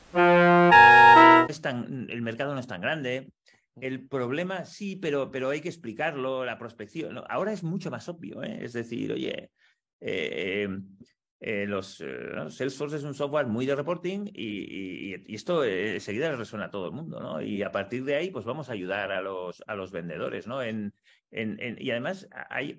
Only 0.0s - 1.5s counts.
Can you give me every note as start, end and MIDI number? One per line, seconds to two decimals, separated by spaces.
0.15 0.70 53
0.71 1.43 47
0.71 1.43 70
0.71 1.13 80
0.71 1.43 82
1.15 1.41 64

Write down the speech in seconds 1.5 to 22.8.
es tan, el mercado no es tan grande, el problema sí, pero, pero hay que explicarlo, la prospección. Ahora es mucho más obvio, ¿eh? es decir, oye, eh, eh, los, Salesforce es un software muy de reporting y, esto enseguida le resuena a todo el mundo, ¿no? Y a partir de ahí, pues vamos a ayudar a los, a los vendedores, ¿no? Y además hay,